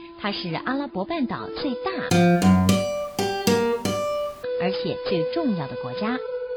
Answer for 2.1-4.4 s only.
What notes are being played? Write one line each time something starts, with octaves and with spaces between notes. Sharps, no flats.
F3
F#2
D5
G4
A#3
D5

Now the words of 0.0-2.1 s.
它是阿拉伯半岛最大